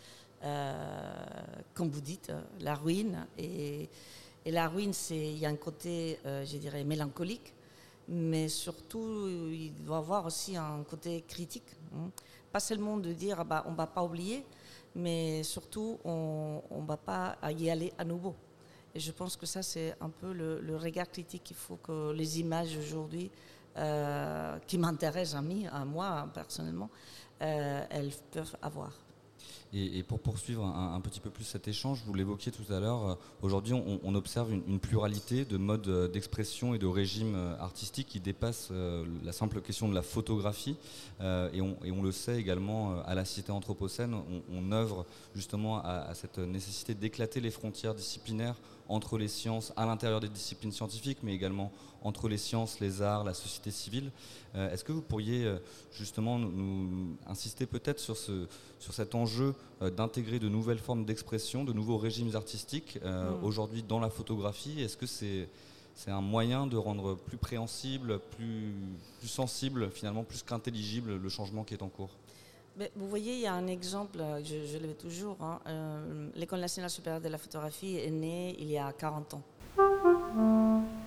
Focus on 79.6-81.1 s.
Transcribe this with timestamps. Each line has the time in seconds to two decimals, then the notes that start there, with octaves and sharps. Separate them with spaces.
79.78 G4
80.04 F4
80.29 A3